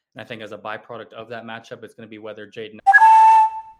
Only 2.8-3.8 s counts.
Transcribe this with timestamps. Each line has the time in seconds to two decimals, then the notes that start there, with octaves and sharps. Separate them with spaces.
2.87 G5
2.93 G#6
3.00 A5